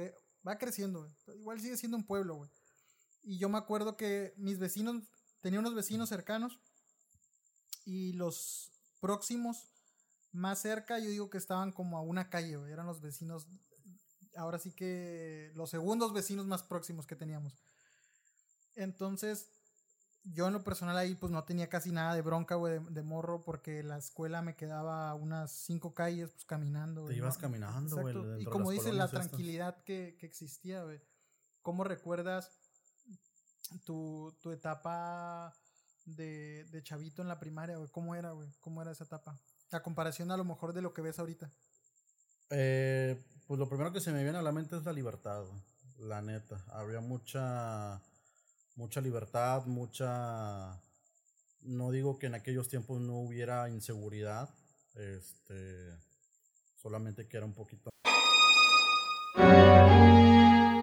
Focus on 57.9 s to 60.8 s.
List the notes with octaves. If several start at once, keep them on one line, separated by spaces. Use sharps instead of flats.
D#6
F#2 B2 G3 B3 F#4 C#5
A#3 G#4